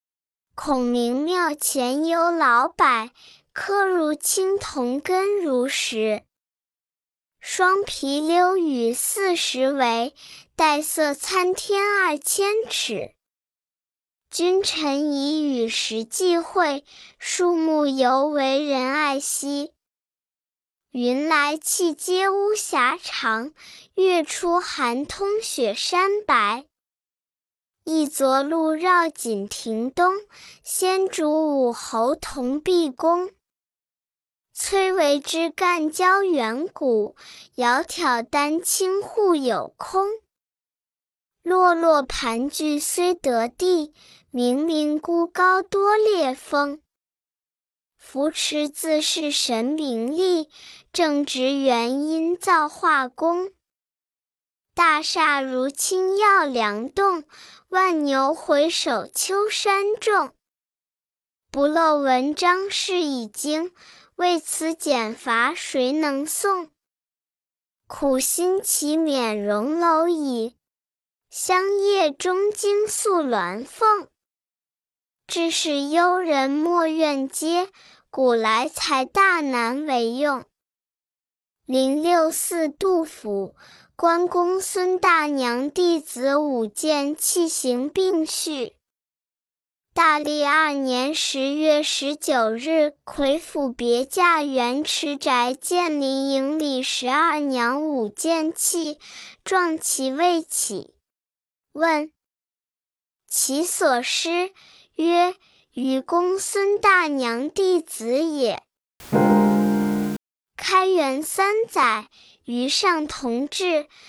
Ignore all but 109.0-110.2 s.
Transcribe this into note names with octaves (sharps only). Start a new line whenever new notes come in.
D3 G#3 F4 G4 A#4 C5